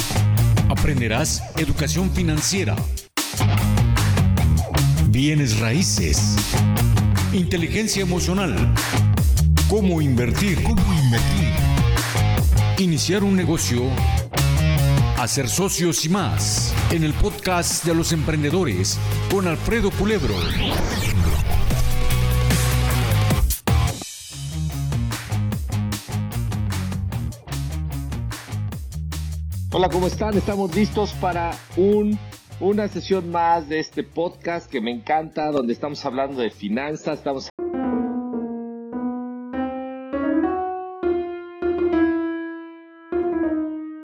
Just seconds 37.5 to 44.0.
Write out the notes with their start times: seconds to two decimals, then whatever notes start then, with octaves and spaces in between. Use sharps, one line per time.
37.59 F4
37.74 C4
37.83 B3
37.93 A#3
38.03 B3
38.33 A#3
38.93 B3
39.53 C4
40.13 C#4
40.23 D#4
40.33 E4
40.43 F#4
41.03 F4
41.62 F4
41.78 F4
41.93 E4
43.12 F4
43.23 F4
43.32 E4
43.43 D#4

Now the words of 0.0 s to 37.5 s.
Aprenderás educación financiera, bienes raíces, inteligencia emocional, cómo invertir, cómo invertir, iniciar un negocio, hacer socios y más en el podcast de los emprendedores con Alfredo Culebro. Hola, ¿cómo están? Estamos listos para un, una sesión más de este podcast que me encanta, donde estamos hablando de finanzas, estamos